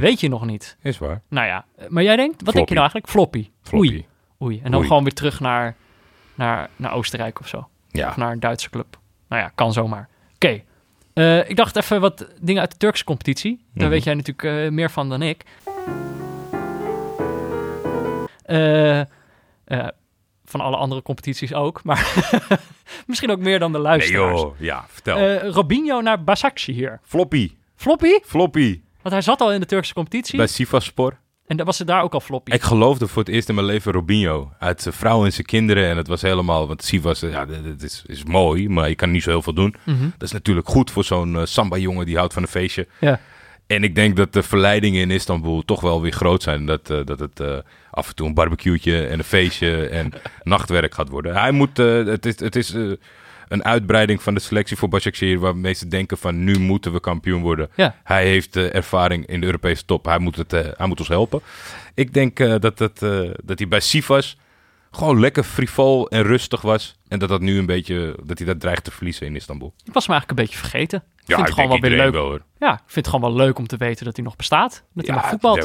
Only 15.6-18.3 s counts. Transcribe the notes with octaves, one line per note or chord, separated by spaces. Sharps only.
G4
F#4
C#2 C#3 E3 F4
F#4
C#2 C#3 E3 F4 G4
G#4
G4 A4
E2 C3 E3 G#3 B3 A4 B4
G#4 A#4
E2 C3 E3 G#3 B3 B4
A#4
A4 B4